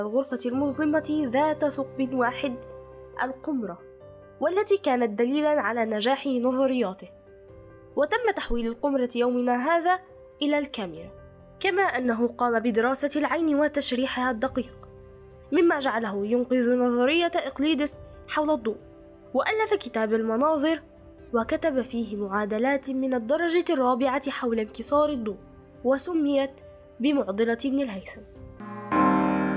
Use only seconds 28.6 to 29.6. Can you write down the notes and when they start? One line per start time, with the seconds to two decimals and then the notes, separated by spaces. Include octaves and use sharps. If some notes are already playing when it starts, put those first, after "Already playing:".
Already playing: A#2 G#3
28.91 D#2 D#3 G3 C4 C6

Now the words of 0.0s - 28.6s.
الغرفة المظلمة ذات ثقب واحد القمرة والتي كانت دليلا على نجاح نظرياته. وتم تحويل القمرة يومنا هذا إلى الكاميرا. كما أنه قام بدراسة العين وتشريحها الدقيق مما جعله ينقذ نظرية إقليدس حول الضوء وألف كتاب المناظر وكتب فيه معادلات من الدرجة الرابعة حول انكسار الضوء وسميت بمعضلة ابن الهيثم.